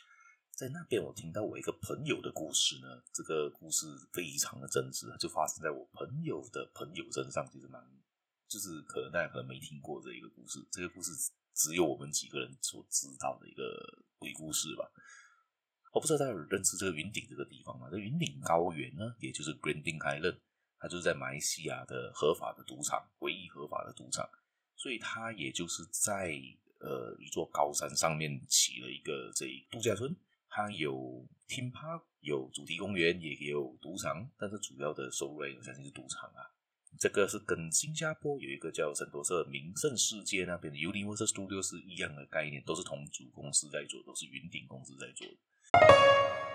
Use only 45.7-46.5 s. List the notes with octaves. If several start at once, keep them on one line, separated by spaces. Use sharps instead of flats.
F5
D#5
C#5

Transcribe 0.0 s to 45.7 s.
在那边我听到我一个朋友的故事呢。这个故事非常的真实，就发生在我朋友的朋友身上，其实蛮，就是可能大家可能没听过这一个故事。这个故事只有我们几个人所知道的一个鬼故事吧。我不知道大家有认识这个云顶这个地方吗？这云顶高原呢，也就是 Genting Island，它就是在马来西亚的合法的赌场，唯一合法的赌场，所以它也就是在呃一座高山上面起了一个这度假村，它有 theme park，有主题公园，也有赌场，但是主要的收入来我相信是赌场啊。这个是跟新加坡有一个叫圣多瑟名胜世界那边的 Universal Studio 是一样的概念，都是同组公司在做，都是云顶公司在做的。